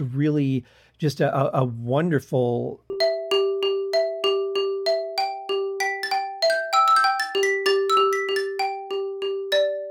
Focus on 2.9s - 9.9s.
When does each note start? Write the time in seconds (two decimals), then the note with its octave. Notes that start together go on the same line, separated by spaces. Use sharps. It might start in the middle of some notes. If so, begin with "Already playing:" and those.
Already playing: G4
3.00 E5
3.31 G4
3.63 G4
3.93 E5
4.24 G4
4.55 G4
4.86 E5
5.18 G5
5.49 G4
5.80 G5 B6
6.03 A6
6.11 G5
6.42 E5
6.50 G6
6.73 G5 E6
6.88 E6
6.96 G6
7.04 G5
7.20 A6
7.35 G4
7.43 B6
7.66 G4 A6
7.90 E6
7.97 G4
8.13 B6
8.29 G4
8.36 A6
8.59 G5
8.91 G4
9.22 G4
9.52 D5 A6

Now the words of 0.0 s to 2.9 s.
really just a, a wonderful